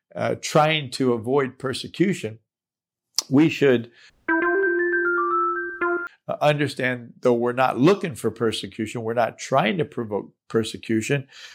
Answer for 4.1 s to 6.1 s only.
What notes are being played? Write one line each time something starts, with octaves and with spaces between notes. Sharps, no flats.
E4 G6
F4 G6
G4
F4 G6
A6
G6
F6
D6
E6
G6
F4 F6